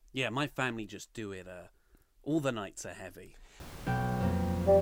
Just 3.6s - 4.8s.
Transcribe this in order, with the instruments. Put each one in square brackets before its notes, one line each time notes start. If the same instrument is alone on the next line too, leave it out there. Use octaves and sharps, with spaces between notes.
[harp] B1 G5
F2 A#3
[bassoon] G3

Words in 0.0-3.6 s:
Yeah, my family just do it. Uh, all the nights are heavy.